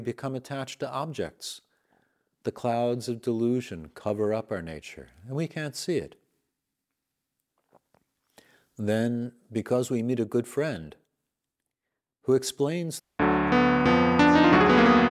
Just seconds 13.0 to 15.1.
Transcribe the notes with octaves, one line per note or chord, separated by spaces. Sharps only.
D2 D3 F#3
B3
F2 F3 B3
D4
D#4
F4
D2 D3 F#3 F#4
G#4
B3
A#3
B3